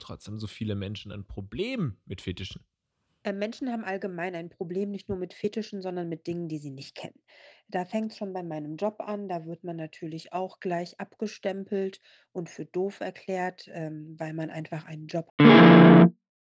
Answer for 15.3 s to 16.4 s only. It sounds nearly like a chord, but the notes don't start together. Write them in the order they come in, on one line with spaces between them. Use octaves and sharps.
D3 A#3 G#4 E4 F3